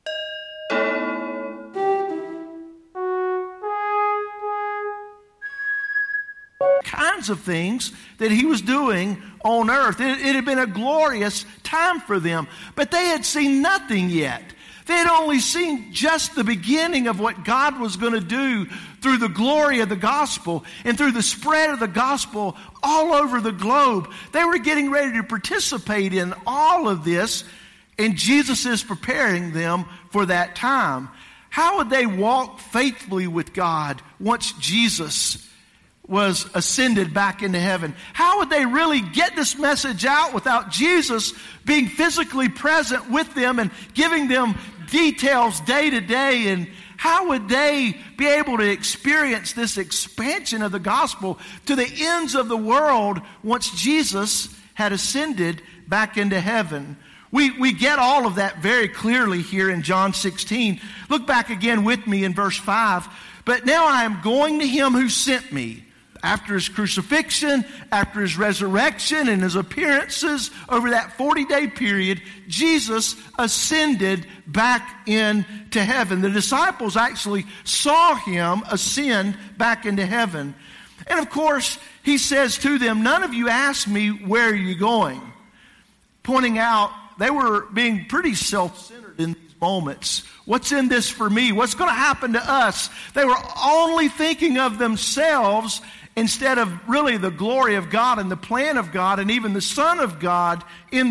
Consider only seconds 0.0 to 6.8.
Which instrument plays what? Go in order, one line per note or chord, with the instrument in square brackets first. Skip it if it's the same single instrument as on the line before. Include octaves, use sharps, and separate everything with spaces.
[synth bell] D#5
A3 B3 D#4 E4 A4 C#5
[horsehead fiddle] G4
E4
[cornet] F#4
G#4
G#4
[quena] G#6
[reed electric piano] C#5 [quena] F#5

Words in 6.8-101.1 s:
kinds of things that he was doing on earth. It, it, had been a glorious time for them, but they had seen nothing yet. They had only seen just the beginning of what God was going to do through the glory of the gospel and through the spread of the gospel all over the globe. They were getting ready to participate in all of this, and Jesus is preparing them for that time. How would they walk faithfully with God once Jesus was ascended back into heaven? How would they really get this message out without Jesus being physically present with them and giving them details day to day? And how would they be able to experience this expansion of the gospel to the ends of the world once Jesus had ascended back into heaven? We, we get all of that very clearly here in John 16. Look back again with me in verse 5. But now I am going to him who sent me. After his crucifixion, after his resurrection, and his appearances over that 40 day period, Jesus ascended back into heaven. The disciples actually saw him ascend back into heaven. And of course, he says to them, None of you ask me, Where are you going? Pointing out they were being pretty self centered in these moments. What's in this for me? What's going to happen to us? They were only thinking of themselves instead of really the glory of God and the plan of God and even the Son of God in